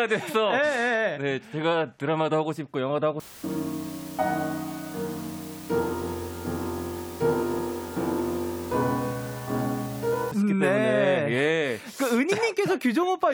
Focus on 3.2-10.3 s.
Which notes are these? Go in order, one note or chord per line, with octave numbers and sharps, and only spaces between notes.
F#2 D#3 A#3 C#4
F#2 D#3 A#3 C#4 D#5 F#5
F#2 D#3 A#3 C#4
F1 F2 F3 B3 A#4
F1 F2 F3 B3
F1 F2 F3 B3 A#4
F1 F2 F3 B3
C#2 B2 G#3 C#4 B4
C#2 B2 G#3 C#4
A#4
B4